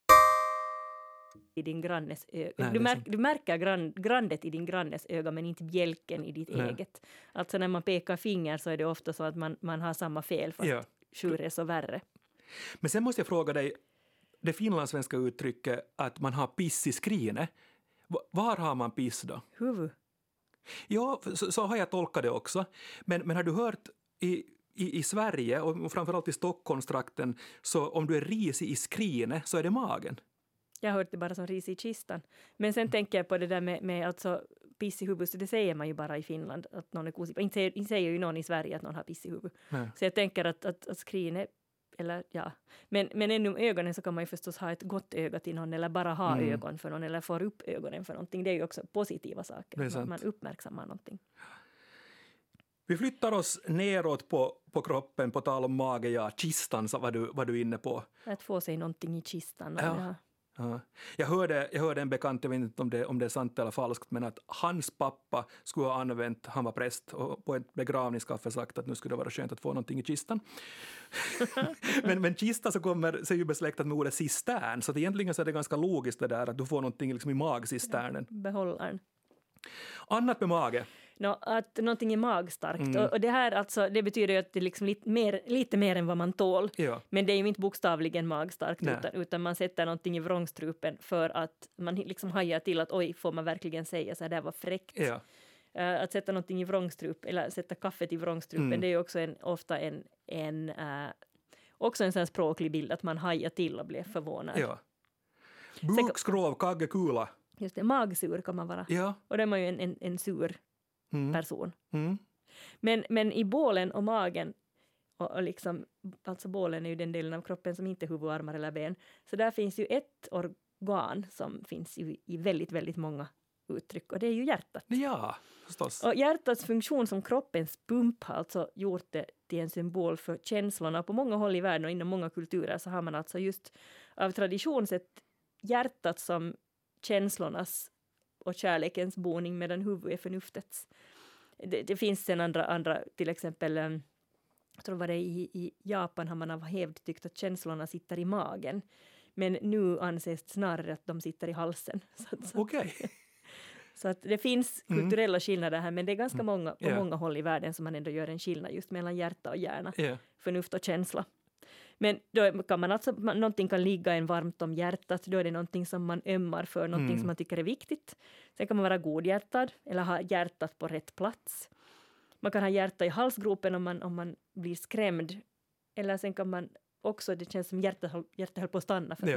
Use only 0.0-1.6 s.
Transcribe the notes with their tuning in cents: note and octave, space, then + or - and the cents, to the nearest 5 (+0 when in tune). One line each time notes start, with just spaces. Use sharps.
C5 +0 D#5 +0 D6 -10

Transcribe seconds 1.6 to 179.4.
i din grannes öga. Nej, Du, märk, du märker gran, grandet i din grannes öga, men inte bjälken i ditt Nej. eget. Alltså när man pekar finger så är det ofta så att man, man har samma fel, fast Ja. sju är så värre. Men sen måste jag fråga dig, det finlandssvenska uttrycket att man har piss i skrinet, va- var har man piss då? Huvud. Ja, så, så har jag tolkat det också. Men, men har du hört i, i, i Sverige och framförallt i Stockholmstrakten, så om du är risig i skrinet så är det magen. Jag har hört det bara som ris i kistan. Men sen tänker jag på det där med, med alltså piss i huvudet, så det säger man ju bara i Finland, att någon är kosig. Inte säger, inte säger ju någon i Sverige att någon har piss i huvudet. Så jag tänker att, att, att skrin är, eller ja. Men, men ännu med ögonen så kan man ju förstås ha ett gott öga till någon, eller bara ha Mm. ögon för någon, eller få upp ögonen för någonting. Det är ju också positiva saker. Man, uppmärksammar någonting. Vi flyttar oss neråt på, på kroppen, på tal om mage, ja, kistan så var du, var du inne på. Att få sig någonting i kistan. Ja ja. Jag, hörde, jag hörde en bekant, jag vet inte om det, om det är sant eller falskt, men att hans pappa skulle ha använt, han var präst, och på ett begravningskaffe sagt att nu skulle det vara skönt att få någonting i kistan. men, men kista så kommer, så är ju besläktat med ordet cistern, så att egentligen så är det ganska logiskt det där att du får någonting liksom i magcisternen. Behållaren. Annat med mage. Nå, att någonting är magstarkt. Mm. Och, och det här alltså, det betyder ju att det är liksom lite, mer, lite mer än vad man tål. Ja. Men det är ju inte bokstavligen magstarkt, utan, utan man sätter någonting i vrångstrupen för att man liksom hajar till att oj, får man verkligen säga så här, det här var fräckt. Ja. Eh, att sätta någonting i vrångstrup, eller sätta kaffet i vrångstrupen, Mm. det är ju också en, ofta en, en eh, också en sån språklig bild, att man hajar till och blir förvånad. ja. Bukskrov, kaggekula. Just det, magsur kan man vara. Ja. Och då är man ju en, en, en sur person. Mm. Men, men i bålen och magen, och, och liksom, alltså bålen är ju den delen av kroppen som inte är huvud, armar eller ben, så där finns ju ett organ som finns ju i väldigt, väldigt många uttryck, och det är ju hjärtat. Ja, förstås. Och hjärtats funktion som kroppens pump har alltså gjort det till en symbol för känslorna. På många håll i världen och inom många kulturer så har man alltså just av tradition sett hjärtat som känslornas och kärlekens boning medan huvudet är förnuftets. Det, det finns sen andra, andra till exempel em, jag tror var det i, i Japan har man av hävd tyckt att känslorna sitter i magen. Men nu anses snarare att de sitter i halsen. Så, att- så, att det finns kulturella skillnader här, men det är ganska många, på Ja. många håll i världen som man ändå gör en skillnad just mellan hjärta och hjärna, Ja. förnuft och känsla. Men då kan man alltså, någonting kan ligga en varmt om hjärtat, då är det någonting som man ömmar för, någonting Mm. som man tycker är viktigt. Sen kan man vara godhjärtad eller ha hjärtat på rätt plats. Man kan ha hjärta i halsgropen om man, om man blir skrämd. Eller sen kan man också, det känns som hjärtat, hjärtat höll på att stanna för att Ja.